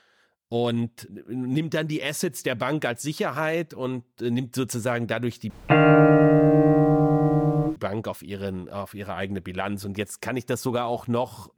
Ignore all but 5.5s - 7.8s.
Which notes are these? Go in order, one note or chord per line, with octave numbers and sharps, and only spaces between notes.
D3 D#3 F5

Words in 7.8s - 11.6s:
Bank auf ihren auf ihre eigene Bilanz und jetzt kann ich das sogar auch noch